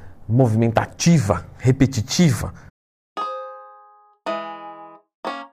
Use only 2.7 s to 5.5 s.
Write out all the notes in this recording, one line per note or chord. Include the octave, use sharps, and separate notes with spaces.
G#4 C5
E3 G#3
A#3 C#4